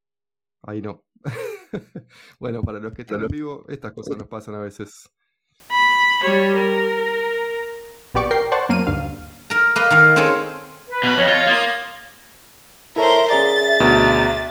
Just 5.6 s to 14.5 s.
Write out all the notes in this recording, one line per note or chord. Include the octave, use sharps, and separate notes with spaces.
B5
G3 C#5
A#4
A#1 B3 G4 D5 C#6
A#4 G5 C7
C5 D5 F#5 A5 C#6
F#2 A#3 F6 D#7
D2 G2 F5
A#4 A#5
A#3 B4 D#5
D#3 A#4 F5
C4 C#4 D#4 G#4 A4 C#5
B4
B2 B5
F2 C#5 D#5
F4
A#3 C6 D#6
E4 A4 A#4 C5 C#5 E5
C#4 G#4 D5 E5 A6
D2 B2 A#5